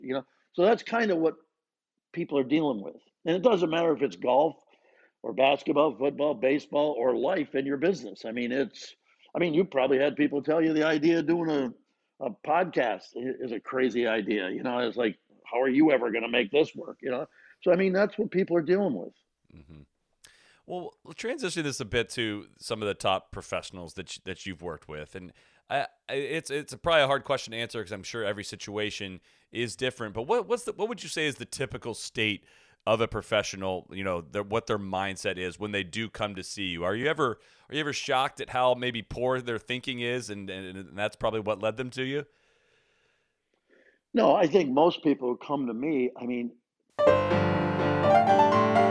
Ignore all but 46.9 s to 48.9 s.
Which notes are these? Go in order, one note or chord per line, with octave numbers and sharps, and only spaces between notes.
D5
G1 C5
G2 D3 F3
G1
G2 D3 F3
A2 D5
G5
F5
G3 D4 G5
A5
A2 C6
G3 F5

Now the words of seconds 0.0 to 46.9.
You know, so that's kind of what people are dealing with. And it doesn't matter if it's golf or basketball, football, baseball, or life in your business. I mean, it's, I mean, you probably had people tell you the idea of doing a, a podcast is a crazy idea. You know, it's like, how are you ever going to make this work? You know, so I mean, that's what people are dealing with. Mm-hmm. Well, transition this a bit to some of the top professionals that you, that you've worked with, and I, it's it's probably a hard question to answer because I'm sure every situation is different. But what what's the, what would you say is the typical state of a professional? You know, their, what their mindset is when they do come to see you. Are you ever are you ever shocked at how maybe poor their thinking is, and and, and that's probably what led them to you? No, I think most people who come to me, I mean,